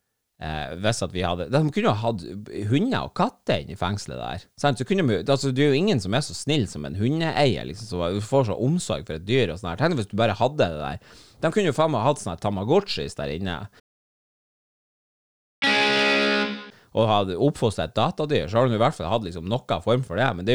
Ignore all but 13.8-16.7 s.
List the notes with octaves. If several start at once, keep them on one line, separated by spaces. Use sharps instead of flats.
G#3 C#4